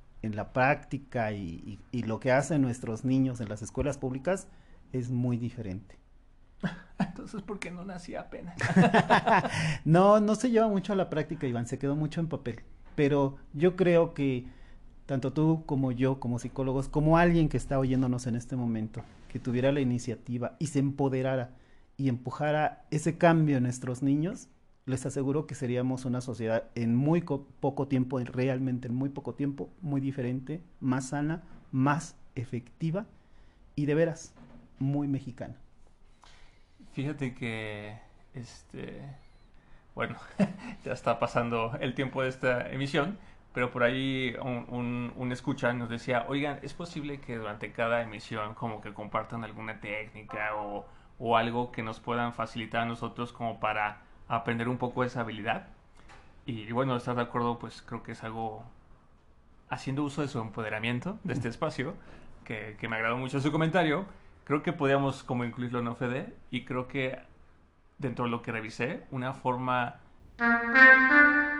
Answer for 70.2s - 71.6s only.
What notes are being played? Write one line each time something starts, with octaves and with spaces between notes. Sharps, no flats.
A#3
C4
D4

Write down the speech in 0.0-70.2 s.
en la práctica y, lo que hacen nuestros niños en las escuelas públicas es muy diferente. Entonces, ¿por qué no nací apenas? no, no se lleva mucho a la práctica, Iván, se quedó mucho en papel. Pero yo creo que tanto tú como yo, como psicólogos, como alguien que está oyéndonos en este momento, que tuviera la iniciativa y se empoderara y empujara ese cambio en nuestros niños, les aseguro que seríamos una sociedad en muy poco tiempo, realmente en muy poco tiempo, muy diferente, más sana, más efectiva y de veras muy mexicana. Fíjate que este bueno, ya está pasando el tiempo de esta emisión, pero por ahí un, un, escucha nos decía, oigan, ¿es posible que durante cada emisión como que compartan alguna técnica o, o algo que nos puedan facilitar a nosotros como para aprender un poco esa habilidad? Y bueno, estar de acuerdo, pues creo que es algo haciendo uso de su empoderamiento de este espacio, que, que me agradó mucho su comentario. Creo que podíamos como incluirlo en OFD y creo que dentro de lo que revisé, una forma